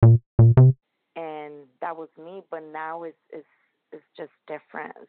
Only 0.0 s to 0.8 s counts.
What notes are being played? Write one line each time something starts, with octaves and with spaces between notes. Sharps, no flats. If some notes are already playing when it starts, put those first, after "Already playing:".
A#2
A#2
C3